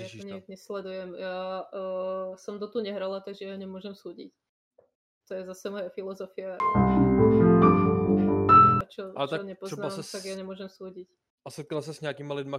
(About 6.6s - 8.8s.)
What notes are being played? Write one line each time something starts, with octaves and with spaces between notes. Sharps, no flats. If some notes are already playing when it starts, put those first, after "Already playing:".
Already playing: C6
C2
C3
A2
F3
G2 D6
D3
G1
G2
E1 E6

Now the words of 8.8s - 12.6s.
a čo, Ale čo tak nepoznám, ses... tak ja nemôžem súdiť. A setkal se s nějakýma lidma,